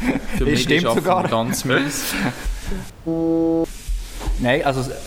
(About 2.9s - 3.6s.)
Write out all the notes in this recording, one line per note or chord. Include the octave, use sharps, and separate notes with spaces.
E3